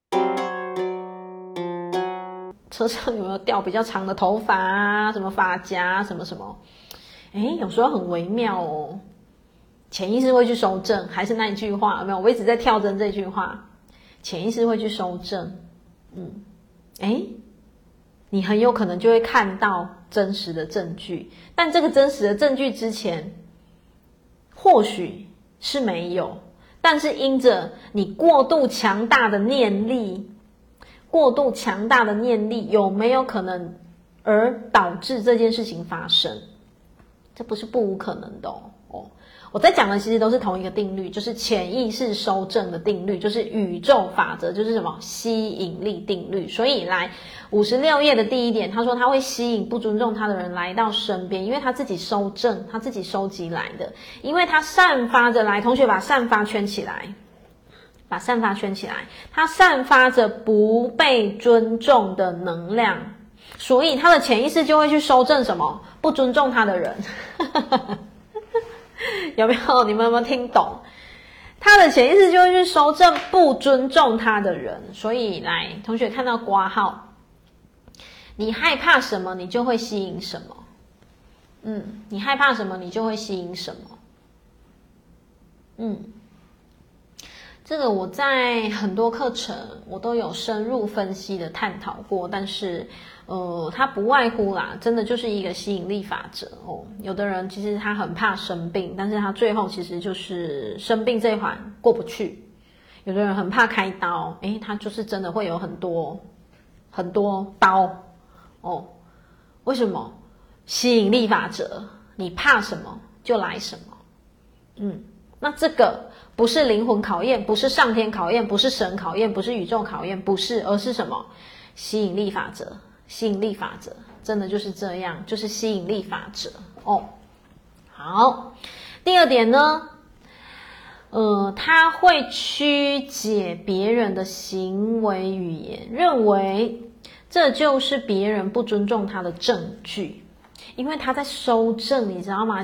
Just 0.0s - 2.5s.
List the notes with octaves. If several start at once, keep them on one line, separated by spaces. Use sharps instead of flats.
F#3 G3 C4 F5
C5 C#5 F#5
F#3 D5
F3
F#3 F#5 G#5